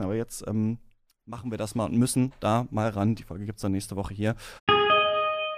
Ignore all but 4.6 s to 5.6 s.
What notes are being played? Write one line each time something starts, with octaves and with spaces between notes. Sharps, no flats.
G#4
D#5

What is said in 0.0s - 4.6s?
Aber jetzt ähm, machen wir das mal und müssen da mal ran. Die Folge gibt es dann nächste Woche hier.